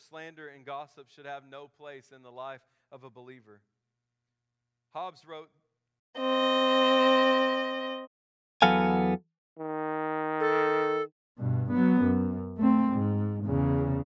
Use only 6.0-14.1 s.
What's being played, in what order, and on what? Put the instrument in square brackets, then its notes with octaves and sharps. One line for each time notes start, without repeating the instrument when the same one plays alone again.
[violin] C4 D#5
[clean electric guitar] E2 F#3 B3 A4 F5 G#5
[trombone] D#3
[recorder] A4
[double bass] G2 B2
F#3 B3
F#2
A3 C4
G#2
E2 C#3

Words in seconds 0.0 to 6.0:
Slander and gossip should have no place in the life of a believer. Hobbes wrote